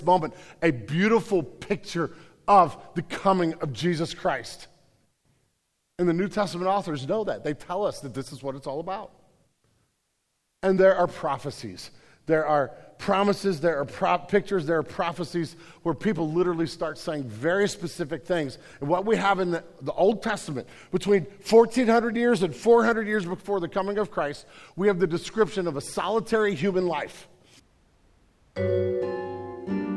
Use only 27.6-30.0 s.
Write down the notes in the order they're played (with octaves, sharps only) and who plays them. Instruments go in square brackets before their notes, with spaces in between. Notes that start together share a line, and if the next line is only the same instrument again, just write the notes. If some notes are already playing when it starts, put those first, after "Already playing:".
[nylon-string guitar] G2 G3 [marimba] F#4 B4 C#5
[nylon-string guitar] C4 F4 G#5
G3 A#3 D4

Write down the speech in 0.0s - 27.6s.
moment, a beautiful picture of the coming of Jesus Christ. And the New Testament authors know that. They tell us that this is what it's all about. And there are prophecies. There are promises, there are pictures, there are prophecies where people literally start saying very specific things. And what we have in the, the, Old Testament, between 1400 years and 400 years before the coming of Christ, we have the description of a solitary human life.